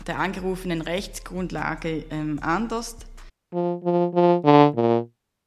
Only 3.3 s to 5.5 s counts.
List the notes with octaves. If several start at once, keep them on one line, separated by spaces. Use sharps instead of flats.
F3
F3
F3
D3
A#2